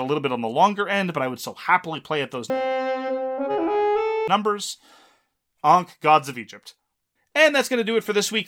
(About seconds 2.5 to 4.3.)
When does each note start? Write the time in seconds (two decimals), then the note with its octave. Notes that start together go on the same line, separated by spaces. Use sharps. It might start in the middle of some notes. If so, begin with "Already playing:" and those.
Already playing: C4
3.11 C4
3.39 C#4
3.48 G#4
3.58 E4
3.67 G#4
3.96 A4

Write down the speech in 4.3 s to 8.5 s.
numbers. Ankh, Gods of Egypt. And that's going to do it for this week.